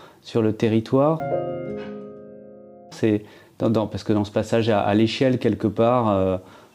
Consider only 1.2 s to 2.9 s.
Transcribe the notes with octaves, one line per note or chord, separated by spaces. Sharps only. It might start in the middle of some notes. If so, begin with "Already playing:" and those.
Already playing: C3 D#3 C4 C#5 F5
F4 C5 D#5
C4
G#3
G#3
G#3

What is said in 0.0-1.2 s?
sur le territoire.